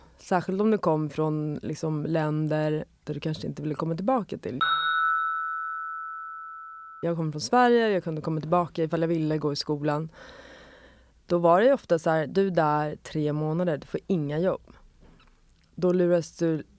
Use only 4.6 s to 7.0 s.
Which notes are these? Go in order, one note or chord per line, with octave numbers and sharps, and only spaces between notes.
E6 F#6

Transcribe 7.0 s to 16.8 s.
Jag kom från Sverige, jag kunde komma tillbaka ifall jag ville gå i skolan. Då var det ju ofta så här, du är där tre månader, du får inga jobb. Då luras du